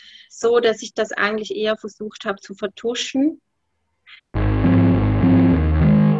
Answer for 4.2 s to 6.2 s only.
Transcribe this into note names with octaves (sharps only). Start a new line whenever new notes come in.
G#1
G#2 F3 C4
G#1
G#2 F3 C4
D#2
D#3 G#3